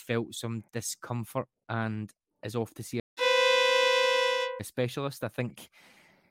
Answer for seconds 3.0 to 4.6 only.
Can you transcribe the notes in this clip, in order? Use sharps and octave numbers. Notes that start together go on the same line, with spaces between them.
B4 C5